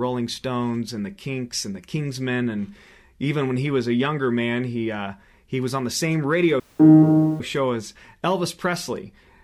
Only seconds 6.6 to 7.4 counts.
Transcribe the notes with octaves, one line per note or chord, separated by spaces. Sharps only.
D#3
D#3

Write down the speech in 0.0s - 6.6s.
Rolling Stones and the Kinks and the Kingsmen and even when he was a younger man, he uh, he was on the same radio